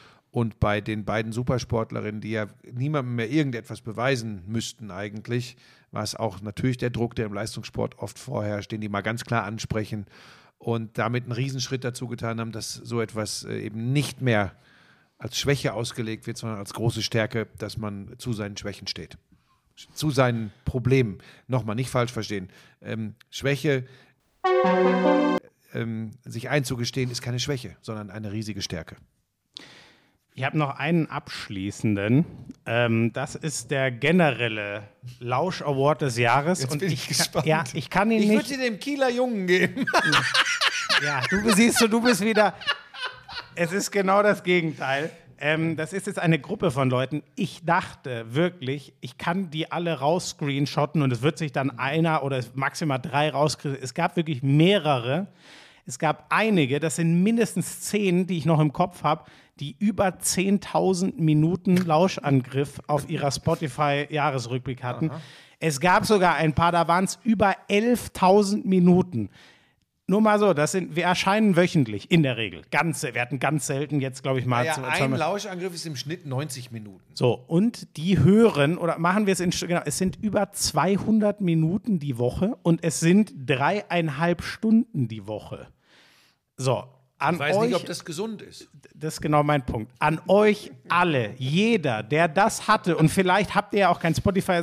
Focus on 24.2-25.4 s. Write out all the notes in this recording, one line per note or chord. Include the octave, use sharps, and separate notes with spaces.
F#4 C5
F#3
B3
D4